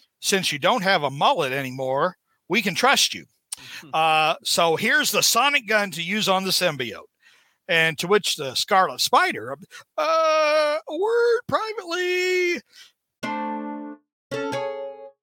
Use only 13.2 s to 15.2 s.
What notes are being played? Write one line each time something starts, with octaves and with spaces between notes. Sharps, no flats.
A3 D4 C5
C#4 A4
G#4 C#5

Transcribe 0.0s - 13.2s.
since you don't have a mullet anymore, we can trust you. Uh, so here's the sonic gun to use on the symbiote." And to which the Scarlet Spider, uh, a word privately,